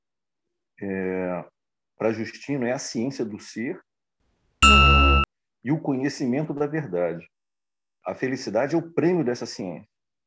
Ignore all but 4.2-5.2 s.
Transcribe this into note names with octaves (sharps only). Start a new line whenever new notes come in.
C#2 E6 E7 F7